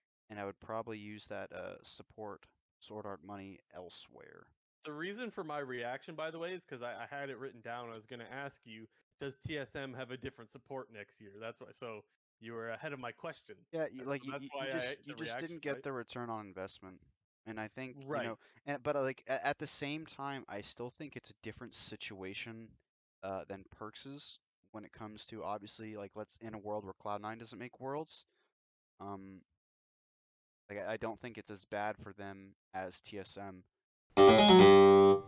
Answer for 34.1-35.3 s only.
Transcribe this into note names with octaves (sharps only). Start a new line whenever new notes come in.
G2
A2
G#3
F#3
G2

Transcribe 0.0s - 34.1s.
and I would probably use that uh, support Sword Art money elsewhere. The reason for my reaction, by the way, is because I, I had it written down. I was going to ask you, does TSM have a different support next year? That's why. So you were ahead of my question. Yeah, you, like so you, you why you I- just you just didn't get right? the return on investment, and I think you Right. know, and but uh, like at, at the same time, I still think it's a different situation uh, than Perkz's when it comes to obviously like let's in a world where Cloud Nine doesn't make worlds. Um, like I I don't think it's as bad for them as TSM